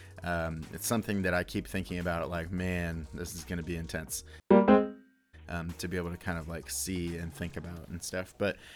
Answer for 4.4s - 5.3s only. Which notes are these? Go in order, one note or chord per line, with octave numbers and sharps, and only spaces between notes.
G3 A#3
G#3 C4